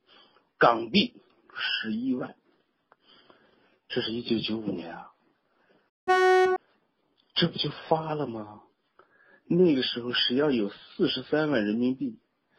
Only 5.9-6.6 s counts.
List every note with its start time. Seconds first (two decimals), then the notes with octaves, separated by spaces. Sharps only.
6.08 F#4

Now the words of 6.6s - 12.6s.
这不就发了吗？那个时候谁要有四十三万人民币，